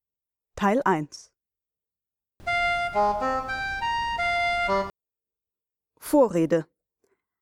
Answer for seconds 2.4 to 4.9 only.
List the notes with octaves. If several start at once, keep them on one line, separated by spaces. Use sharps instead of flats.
F5
G#3
C4
G5
A#5
F5
G3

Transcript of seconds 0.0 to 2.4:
Teil 1